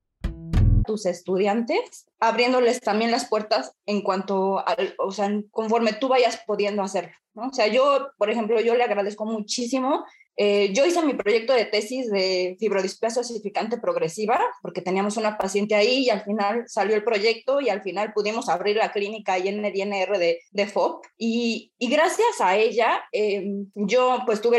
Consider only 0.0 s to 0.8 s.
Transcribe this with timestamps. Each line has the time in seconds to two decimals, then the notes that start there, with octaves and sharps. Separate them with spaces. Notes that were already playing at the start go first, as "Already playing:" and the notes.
0.24 E3
0.53 E1 G#2